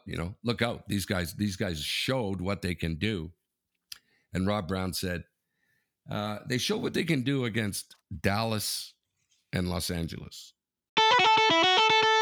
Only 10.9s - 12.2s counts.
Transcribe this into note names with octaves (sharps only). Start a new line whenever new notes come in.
A4
B4
F#4
A4
A4
E4
F#4
A4
A4
A4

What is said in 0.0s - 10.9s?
You know, look out! These guys, these guys showed what they can do." And Rob Brown said, uh, "They showed what they can do against Dallas and Los Angeles."